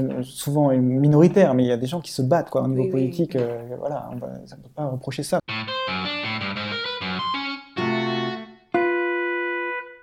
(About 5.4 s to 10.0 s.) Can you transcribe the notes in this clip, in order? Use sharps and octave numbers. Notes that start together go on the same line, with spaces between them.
A2
C5
F#2
D4
A2
G2
G#2
A#4
B4
F#2
C6
C#4
C3 A3 F4 F#4
F4 B4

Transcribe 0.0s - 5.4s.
souvent minoritaires, mais il y a des gens qui se battent quoi, au niveau oui, politique. Oui, euh, voilà, on va, ça ne peut pas reprocher ça.